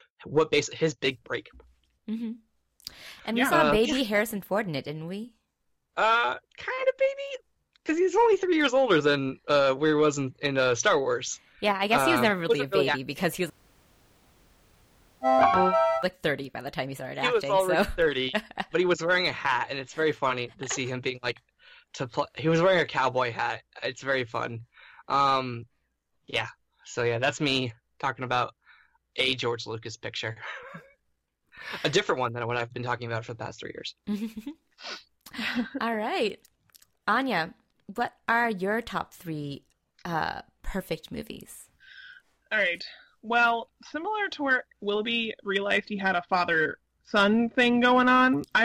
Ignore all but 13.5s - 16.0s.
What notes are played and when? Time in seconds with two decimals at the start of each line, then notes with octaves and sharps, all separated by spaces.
15.24 C4 E5
15.39 F5 G5 C#6
15.54 F#3 G5 A#5 E6
15.72 E5